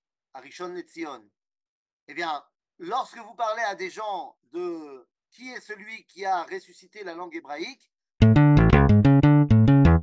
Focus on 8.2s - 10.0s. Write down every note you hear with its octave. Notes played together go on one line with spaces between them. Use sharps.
A2
D3
A1
C#2
G#2
C#3
D3
A2
C#3
E2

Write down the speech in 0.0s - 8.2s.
à Rishon Netzion. Eh bien, lorsque vous parlez à des gens de qui est celui qui a ressuscité la langue hébraïque,